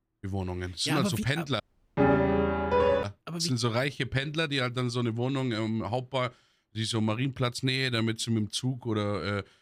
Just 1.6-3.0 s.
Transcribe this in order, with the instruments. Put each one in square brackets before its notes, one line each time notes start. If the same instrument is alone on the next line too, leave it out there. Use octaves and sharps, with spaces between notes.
[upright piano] E2 C#3 G3
B4
C#5